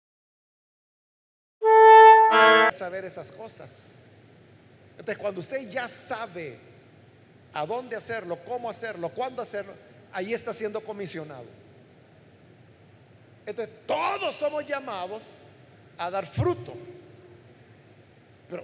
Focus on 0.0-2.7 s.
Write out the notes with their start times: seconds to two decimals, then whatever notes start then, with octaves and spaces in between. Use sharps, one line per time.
1.62 A4
2.31 A3 A#3 E4 A4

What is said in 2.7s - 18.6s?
a saber esas cosas. Entonces, cuando usted ya sabe a dónde hacerlo, cómo hacerlo, cuándo hacerlo, ahí está siendo comisionado. Entonces, todos somos llamados a dar fruto. Pero